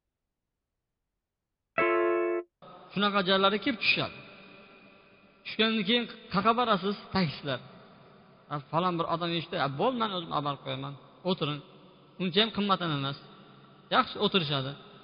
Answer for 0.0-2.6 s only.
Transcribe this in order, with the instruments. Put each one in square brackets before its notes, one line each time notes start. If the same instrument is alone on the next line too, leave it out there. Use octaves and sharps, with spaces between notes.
[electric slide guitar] F4 A4 C#5 E5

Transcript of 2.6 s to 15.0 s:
Shunaqa joylarga kelib tushishadi. Tushgandan keyin qayerqa borasiz taksilar falon bir odam eshitdi bo'ldi man o'zim amal qo'yaman o'tiring uncha ham qimmat ham emas yaxshi o'tirishadi